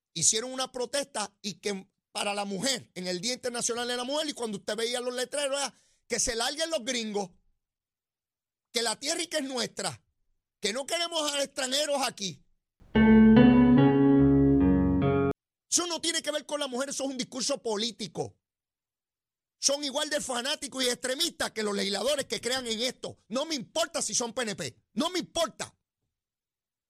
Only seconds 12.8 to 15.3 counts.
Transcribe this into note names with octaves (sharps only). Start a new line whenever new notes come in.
C#2 A3
C#3 B3
C#3 C#4
C#2
F#2
C#3